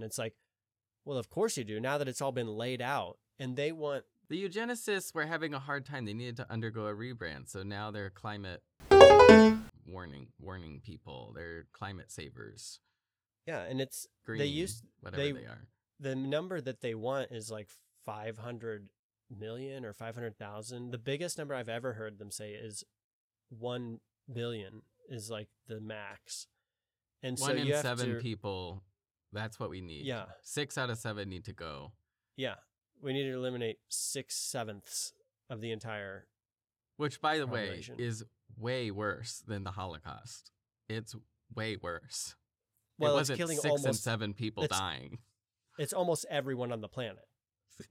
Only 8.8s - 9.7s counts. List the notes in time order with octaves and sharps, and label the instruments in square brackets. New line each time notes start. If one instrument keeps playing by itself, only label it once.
[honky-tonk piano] G4
C#5
G#4
B4
A3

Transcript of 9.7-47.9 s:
warning warning people they're climate savers yeah, and it's green They used- whatever they- they are the number that they want is like 500 million or 500,000. The biggest number I've ever heard them say is 1 billion is like the max. And One so in you have seven to, people. That's what we need. Yeah. Six out of seven need to go. Yeah. We need to eliminate six sevenths of the entire. Which, by the way, is way worse than the Holocaust. It's way worse. Well, it it's wasn't killing six and almost. seven people it's- dying. It's almost everyone on the planet.